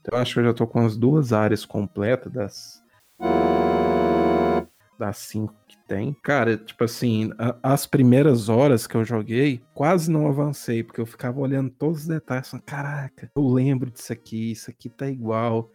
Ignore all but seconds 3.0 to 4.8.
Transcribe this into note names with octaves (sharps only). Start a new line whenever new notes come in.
E2 F#3 A#3 E4 F4 F#5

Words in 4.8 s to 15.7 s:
das cinco que tem. Cara, tipo assim, a, as primeiras horas que eu joguei, quase não avancei, porque eu ficava olhando todos os detalhes, falando, caraca, eu lembro disso aqui, isso aqui tá igual,